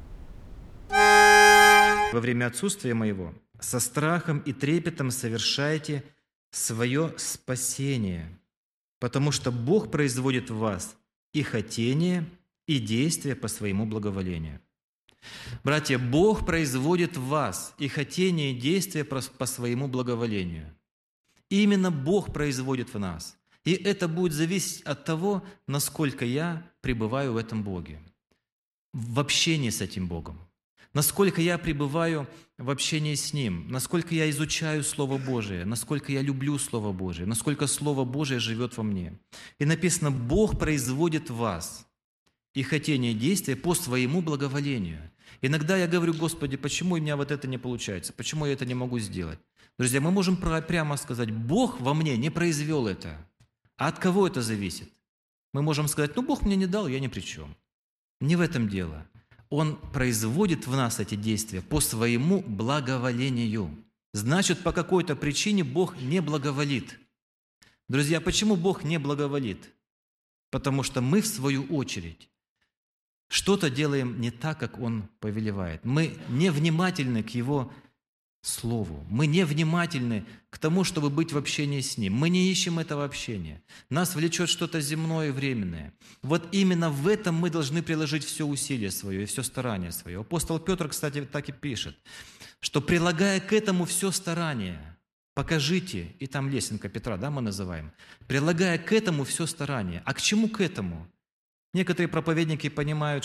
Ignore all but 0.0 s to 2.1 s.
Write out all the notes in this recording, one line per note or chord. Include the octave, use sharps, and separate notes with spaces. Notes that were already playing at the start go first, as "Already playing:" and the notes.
G#3 G#4 G5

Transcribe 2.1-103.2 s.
во время отсутствия моего, со страхом и трепетом совершайте свое спасение, потому что Бог производит в вас и хотение, и действие по своему благоволению. Братья, Бог производит в вас и хотение, и действие по своему благоволению. Именно Бог производит в нас. И это будет зависеть от того, насколько я пребываю в этом Боге в общении с этим Богом, насколько я пребываю в общении с Ним, насколько я изучаю Слово Божие, насколько я люблю Слово Божие, насколько Слово Божие живет во мне. И написано, Бог производит вас и хотение действия по своему благоволению. Иногда я говорю, Господи, почему у меня вот это не получается? Почему я это не могу сделать? Друзья, мы можем прямо сказать, Бог во мне не произвел это. А от кого это зависит? Мы можем сказать, ну Бог мне не дал, я ни при чем. Не в этом дело. Он производит в нас эти действия по своему благоволению. Значит, по какой-то причине Бог не благоволит. Друзья, почему Бог не благоволит? Потому что мы, в свою очередь, что-то делаем не так, как Он повелевает. Мы невнимательны к Его Слову. Мы невнимательны к тому, чтобы быть в общении с Ним. Мы не ищем этого общения. Нас влечет что-то земное и временное. Вот именно в этом мы должны приложить все усилие свое и все старание свое. Апостол Петр, кстати, так и пишет, что прилагая к этому все старание, покажите, и там лесенка Петра, да, мы называем, прилагая к этому все старание. А к чему к этому? Некоторые проповедники понимают,